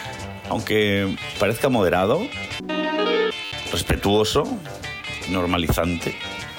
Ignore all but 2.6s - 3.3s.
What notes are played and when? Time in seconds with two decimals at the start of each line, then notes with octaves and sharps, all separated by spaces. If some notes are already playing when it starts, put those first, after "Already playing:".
Already playing: F#3 B3 D4 F#4
2.69 D#4
2.83 D#4
2.98 G#4
3.06 A#4
3.12 A4